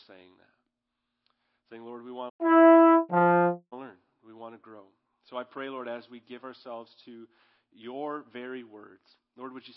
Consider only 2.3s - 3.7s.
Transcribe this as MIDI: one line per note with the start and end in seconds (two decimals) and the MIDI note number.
2.43 2.97 64
3.11 3.49 53